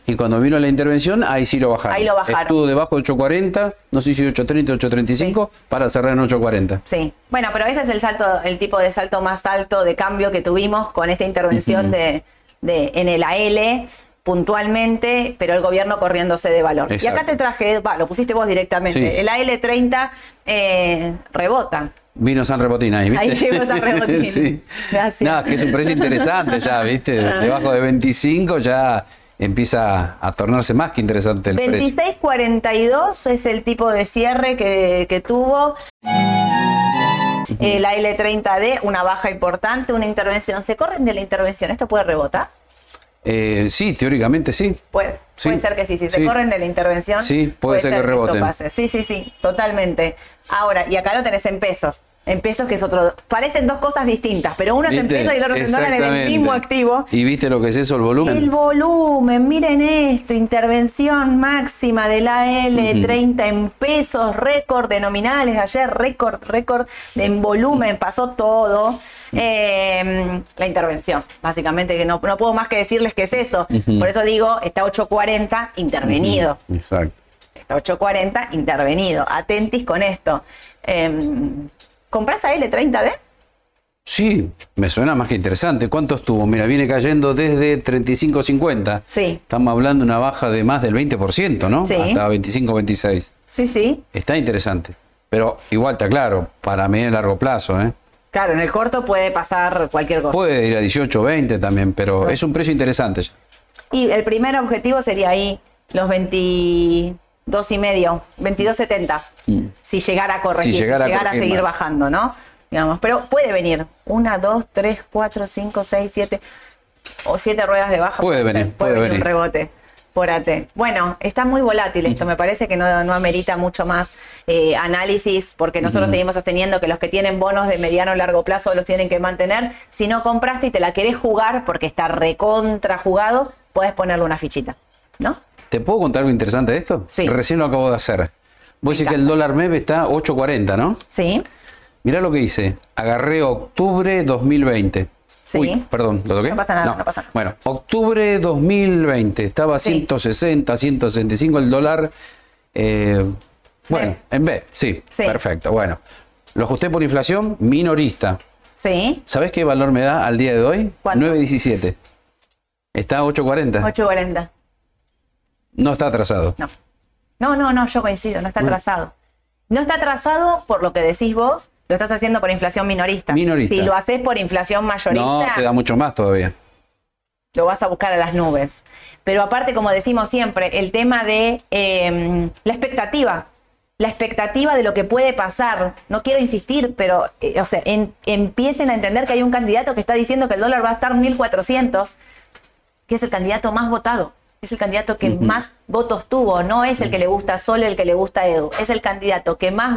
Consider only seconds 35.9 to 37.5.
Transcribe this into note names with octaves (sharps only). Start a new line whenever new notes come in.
A2 E3 G3 F#5 G#5
B2 F#3 G#5 A#5
C3 D#3 G3 A5 B5